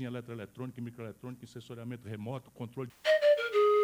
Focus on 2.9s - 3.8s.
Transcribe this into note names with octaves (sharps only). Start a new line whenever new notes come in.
D#5
D5
A#4
G#4